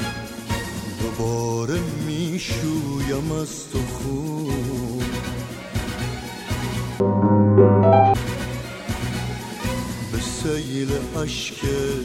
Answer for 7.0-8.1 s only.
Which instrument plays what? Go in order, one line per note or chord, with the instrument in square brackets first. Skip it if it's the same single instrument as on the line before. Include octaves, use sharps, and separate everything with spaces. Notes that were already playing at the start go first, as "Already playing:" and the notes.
Already playing: [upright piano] G#2 G3 B3
G#2
G3 B3
E5
G5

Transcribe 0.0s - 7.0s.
دوباره می‌شویم از تو خون.